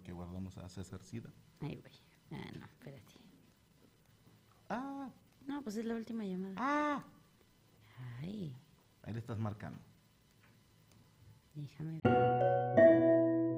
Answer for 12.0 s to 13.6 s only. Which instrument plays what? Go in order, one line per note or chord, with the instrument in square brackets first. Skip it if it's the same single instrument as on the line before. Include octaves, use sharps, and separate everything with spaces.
[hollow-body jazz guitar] B2 B3 F#4 [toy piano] B4
[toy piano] C#5
[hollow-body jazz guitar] B2 B3 E4 [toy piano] E5